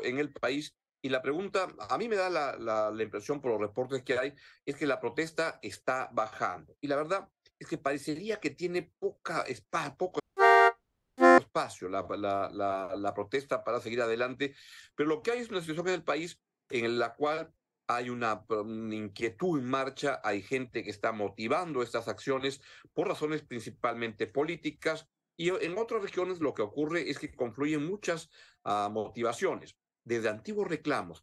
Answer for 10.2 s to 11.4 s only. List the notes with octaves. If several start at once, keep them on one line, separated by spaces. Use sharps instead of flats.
G4 A#4 F5
C4 F4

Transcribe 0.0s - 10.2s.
en el país y la pregunta, a mí me da la, impresión por los reportes que hay, es que la protesta está bajando. Y la verdad es que parecería que tiene poco